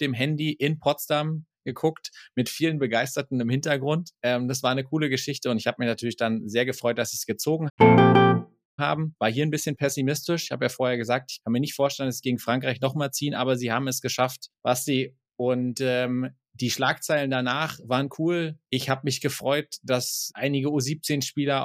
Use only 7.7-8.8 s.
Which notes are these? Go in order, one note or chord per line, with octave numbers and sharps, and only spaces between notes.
A#2 F3 A3 C4 A4
G4
G4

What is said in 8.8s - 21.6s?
haben. War hier ein bisschen pessimistisch. Ich habe ja vorher gesagt, ich kann mir nicht vorstellen, dass sie gegen Frankreich nochmal ziehen, aber sie haben es geschafft, was sie und ähm, die Schlagzeilen danach waren cool. Ich habe mich gefreut, dass einige U17-Spieler